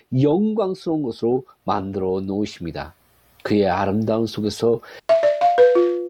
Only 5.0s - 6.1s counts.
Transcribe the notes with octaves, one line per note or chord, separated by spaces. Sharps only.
E5
D5
F5
B4
F4